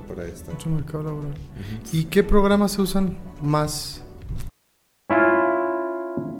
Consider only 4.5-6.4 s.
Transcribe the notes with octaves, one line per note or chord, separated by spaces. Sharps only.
C#4 E4 F4